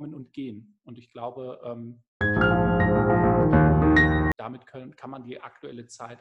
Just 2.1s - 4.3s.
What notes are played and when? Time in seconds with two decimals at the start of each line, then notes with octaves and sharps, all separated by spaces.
2.21 G#2 G#6
2.36 A#1
2.41 F6
2.51 F3
2.65 A#1
2.80 G#2 A#6
2.95 A#1
3.10 F3
3.23 A#1
3.39 D#3
3.53 D#2
3.68 D#2
3.82 D#3
3.96 D#3 A#6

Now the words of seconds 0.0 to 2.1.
und gehen. Und ich glaube, ähm,